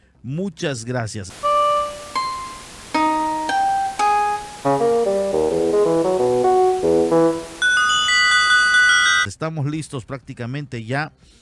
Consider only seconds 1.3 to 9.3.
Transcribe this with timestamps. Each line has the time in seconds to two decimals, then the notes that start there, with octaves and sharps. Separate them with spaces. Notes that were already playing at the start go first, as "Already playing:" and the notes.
1.44 D5
2.15 C6
2.94 D#4
3.49 G5
3.99 G#4
4.65 C#3
4.81 A#3
5.06 G3
5.33 D#2
5.51 E2
5.73 G#3
5.85 E3
6.04 F#3
6.19 B2
6.44 F#4
6.83 E2
7.11 E3
7.62 F#6
7.77 D#6
7.89 F#7
8.08 B6
8.31 F#6
8.50 F#6
8.74 F#6
8.89 F6
9.06 G6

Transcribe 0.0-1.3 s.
muchas gracias.